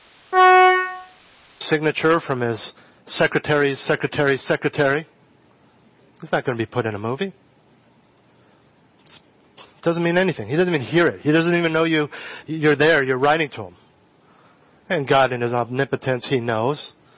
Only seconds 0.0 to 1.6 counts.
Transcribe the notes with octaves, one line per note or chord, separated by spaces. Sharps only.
F#4